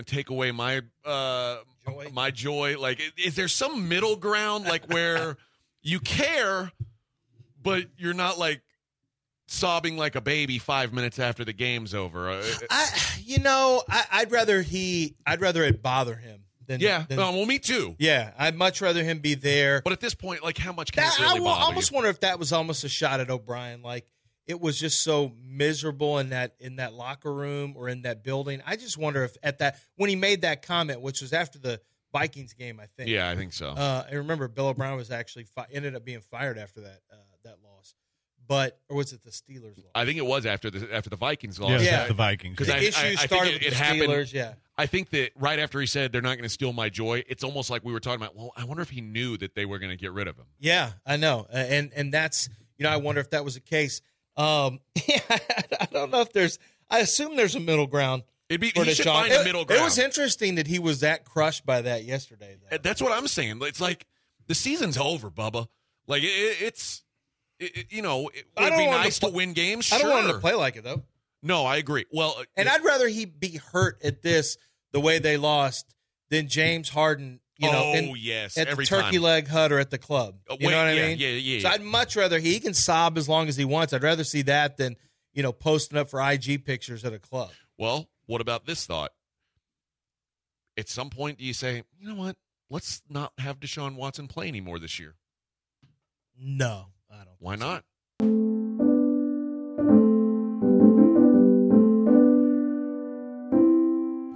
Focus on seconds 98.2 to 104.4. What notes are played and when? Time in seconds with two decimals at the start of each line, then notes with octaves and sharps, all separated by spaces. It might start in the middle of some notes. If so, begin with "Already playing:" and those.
Already playing: A3 C4
98.79 B3 D4
99.78 D4
99.89 A3 C4
100.62 G3 B3
100.80 A3 C4
100.97 C4 E4
101.15 B3 D4
101.33 G3 B3
101.70 A3 C4
102.06 B3 D4
103.52 C4 E4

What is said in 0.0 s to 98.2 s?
take away my uh, Joy. my joy? Like, is there some middle ground, like where you care, but you're not like sobbing like a baby five minutes after the game's over? Uh, I, you know, I, I'd rather he, I'd rather it bother him than yeah, than- um, well, me too. yeah. I'd much rather him be there. But at this point, like, how much can That, it really I wa- bother almost you? wonder if that was almost a shot at O'Brien. Like it was just so miserable in that in that locker room or in that building. I just wonder if at that when he made that comment, which was after the Vikings game, I think. Yeah, I think so. Uh, I remember Bill O'Brien was actually fi- ended up being fired after that uh, that loss, but or was it the Steelers loss? I think it was after the after the Vikings Yeah, lost. Yeah. the Vikings. Because the I, issue I, I started think with it, it the happened. Steelers. Yeah, I think that right after he said they're not going to steal my joy, it's almost like we were talking about. Well, I wonder if he knew that they were going to get rid of him. yeah, I know, and and that's you know I wonder if that was the case. Um, yeah, I don't know if there's. I assume there's a middle ground. It'd be he should find It- a middle ground. It was interesting that he was that crushed by that yesterday. Though. Uh, That's what I'm saying. It's like the season's over, Bubba. Like it, it's, it, you know, it would be nice to to, win games. I don't want him to play like it though. No, I agree. Well, uh, And I'd rather he be hurt at this the way they lost than James Harden. You know, Oh, in- yes, at every the turkey time. leg hut or at the club. Uh, You wait, know what I mean? Yeah, yeah. So I'd much rather he can sob as long as he wants. I'd rather see that than you know posting up for IG pictures at a club. well, what about this thought? At some point, do you say, you know what? Let's not have Deshaun Watson play anymore this year. No, I don't. Why think so. not?